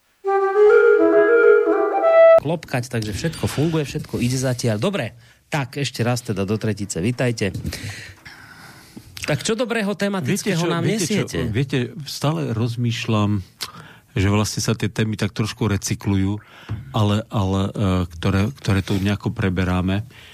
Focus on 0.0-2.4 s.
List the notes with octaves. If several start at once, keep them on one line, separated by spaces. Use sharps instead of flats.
G4
G4
G#4
A#4
G#4
E4
G#4
A#4
G#4
E4
G4
G5
E5